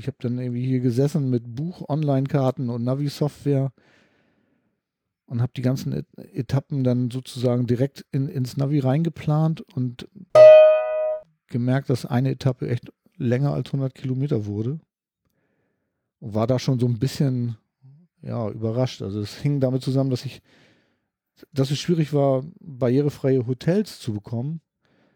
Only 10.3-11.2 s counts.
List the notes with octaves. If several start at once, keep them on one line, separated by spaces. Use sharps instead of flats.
B4 D#5 F#5 A5